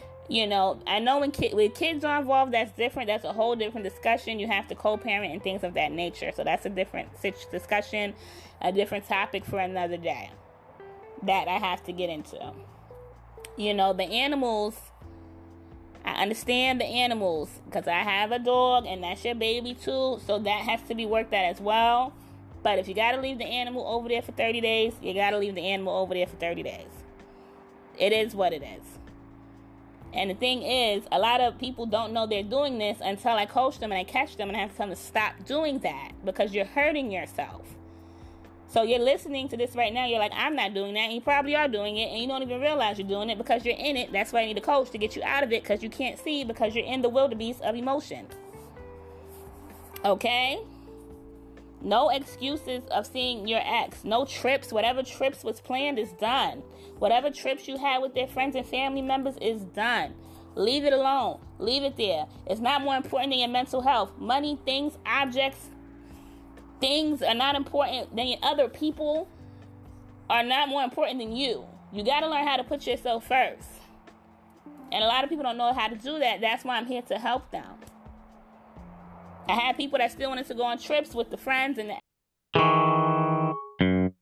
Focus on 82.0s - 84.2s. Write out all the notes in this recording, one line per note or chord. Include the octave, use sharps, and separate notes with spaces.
D#3 E3 G#4 C#6
F#2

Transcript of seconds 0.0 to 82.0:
You know, I know when, when kids are involved, that's different. That's a whole different discussion. You have to co parent and things of that nature. So that's a different discussion, a different topic for another day that I have to get into. You know, the animals I understand the animals because I have a dog and that's your baby too, so that has to be worked out as well. But if you got to leave the animal over there for 30 days, you got to leave the animal over there for 30 days. It is what it is. And the thing is, a lot of people don't know they're doing this until I coach them and I catch them and I have to tell them to stop doing that because you're hurting yourself. So you're listening to this right now. You're like, I'm not doing that. And you probably are doing it, and you don't even realize you're doing it because you're in it. That's why you need a coach to get you out of it because you can't see because you're in the wildebeest of emotion. Okay? No excuses of seeing your ex. No trips. Whatever trips was planned is done. Whatever trips you had with their friends and family members is done. Leave it alone. Leave it there. It's not more important than your mental health. Money, things, objects, things are not important than other people are not more important than you. You got to learn how to put yourself first. And a lot of people don't know how to do that. That's why I'm here to help them. I had people that still wanted to go on trips with the friends and the